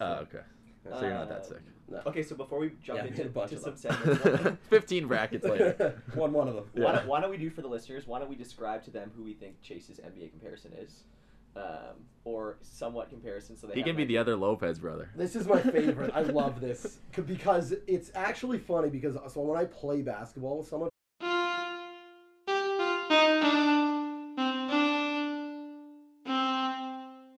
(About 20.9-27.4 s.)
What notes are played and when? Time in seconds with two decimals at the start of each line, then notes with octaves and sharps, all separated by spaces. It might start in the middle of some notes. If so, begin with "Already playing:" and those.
21.22 F4
22.48 G4
22.79 F4
23.10 D#4
23.42 D4
24.37 C4
24.69 D4
26.27 C4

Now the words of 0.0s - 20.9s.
So. Oh, okay. So you're not that Uh, sick. No. Okay, so before we jump Yeah, we a into bunch to of some them. segments, Fifteen brackets later. Won one of them. why, don't, why don't we do for the listeners? Why don't we describe to them who we think Chase's NBA comparison is, um, or somewhat comparison? So they He can an be the other Lopez brother. This is my favorite. I love this because it's actually funny because so when I play basketball with someone